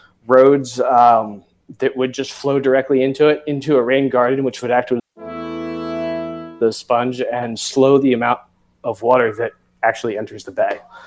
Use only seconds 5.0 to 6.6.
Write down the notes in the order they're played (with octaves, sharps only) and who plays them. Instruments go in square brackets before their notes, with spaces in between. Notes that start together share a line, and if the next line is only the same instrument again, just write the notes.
[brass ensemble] E2 E3 A3 E4